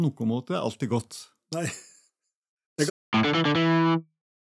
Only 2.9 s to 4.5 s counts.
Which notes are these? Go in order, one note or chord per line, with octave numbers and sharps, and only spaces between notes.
A2
D3
E3
D3
E3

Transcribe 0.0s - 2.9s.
noen måte alltid godt. Nei. Det er